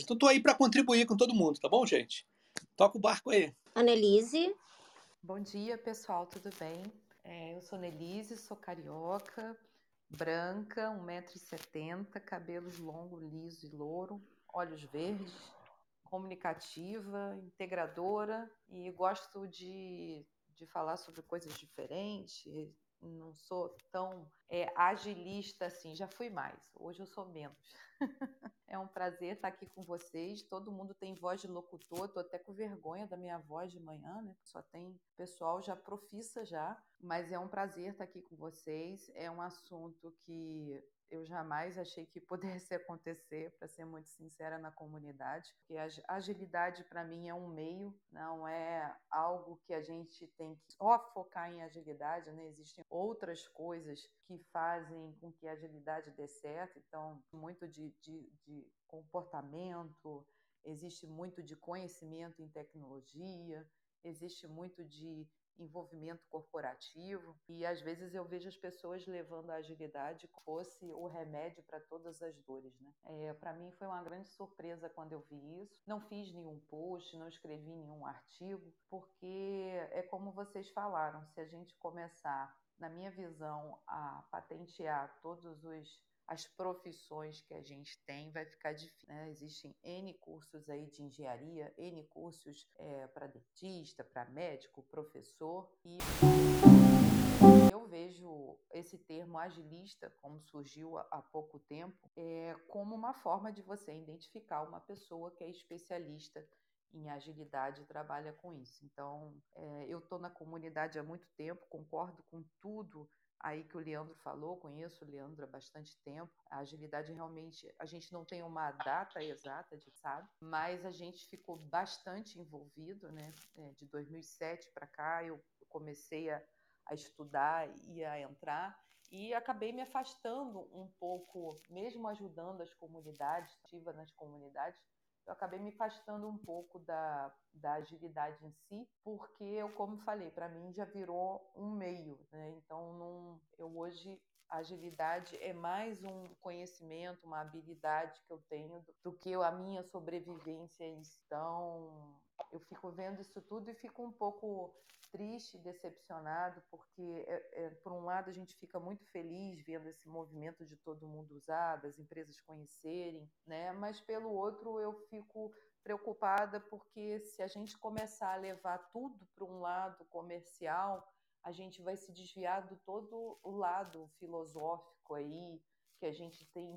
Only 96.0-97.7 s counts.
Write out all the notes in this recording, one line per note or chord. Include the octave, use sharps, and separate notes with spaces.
D2
C3 G3 D4 G4
G#1
G#2 G3 C4 G4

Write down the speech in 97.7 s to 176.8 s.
eu vejo esse termo agilista, como surgiu há pouco tempo, é, como uma forma de você identificar uma pessoa que é especialista em agilidade e trabalha com isso. Então, é, eu estou na comunidade há muito tempo, concordo com tudo aí que o Leandro falou, conheço o Leandro há bastante tempo. A agilidade realmente, a gente não tem uma data exata, de sabe, mas a gente ficou bastante envolvido, né? É, de 2007 para cá, eu comecei a, a estudar e a entrar e acabei me afastando um pouco, mesmo ajudando as comunidades, ativa nas comunidades, eu acabei me afastando um pouco da, da agilidade em si, porque eu, como falei, para mim já virou um meio, né? Então, não, eu hoje agilidade é mais um conhecimento, uma habilidade que eu tenho do, do que a minha sobrevivência. Então, eu fico vendo isso tudo e fico um pouco triste, decepcionado, porque, é, é, por um lado, a gente fica muito feliz vendo esse movimento de todo mundo usar, das empresas conhecerem, né? mas, pelo outro, eu fico preocupada porque se a gente começar a levar tudo para um lado comercial, a gente vai se desviar do todo o lado filosófico aí, que a gente tem